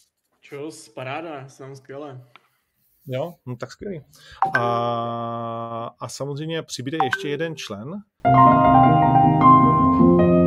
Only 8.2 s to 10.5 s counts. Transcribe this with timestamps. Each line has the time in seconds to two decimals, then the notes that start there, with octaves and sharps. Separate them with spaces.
8.25 C2 F5
8.34 C6
8.38 A#5
8.45 C3 D#3 D#5
8.51 F5
8.64 C2 F5
8.74 G5
8.83 C3 D#3 F5
9.02 C2 A#5
9.15 G5
9.22 C3 D#3
9.41 C2 C6
9.60 C3 D#3
9.79 F2
9.99 F3 C4
10.19 F2 D#5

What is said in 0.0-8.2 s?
Čus, paráda, jsem skvěle. Jo, no tak skvělý. A, a samozřejmě přibude ještě jeden člen,